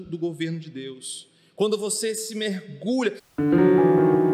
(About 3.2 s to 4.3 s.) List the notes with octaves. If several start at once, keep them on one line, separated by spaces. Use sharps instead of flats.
D3
F3
F#3
E3
D#3
D#3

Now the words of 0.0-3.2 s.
do governo de Deus. Quando você se mergulha,